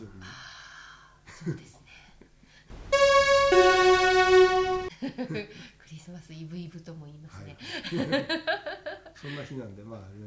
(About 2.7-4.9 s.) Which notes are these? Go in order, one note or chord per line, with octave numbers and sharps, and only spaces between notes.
C#5
F#4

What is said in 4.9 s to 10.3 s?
クリスマスイブイブとも言いますね、そんな日なんでまあ